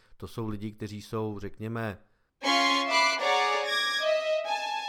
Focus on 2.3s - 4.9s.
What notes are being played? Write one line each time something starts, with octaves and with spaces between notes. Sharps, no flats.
C#4 F4 G#5 C6 C#6 B6
E5 B5 D6 F#6 C7
G#4 C#5 D5 F#5 A#5 D6
D6 G#6 A#6
D#5 E5
G#5 A5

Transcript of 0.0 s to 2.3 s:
to jsou lidi, kteří jsou, řekněme,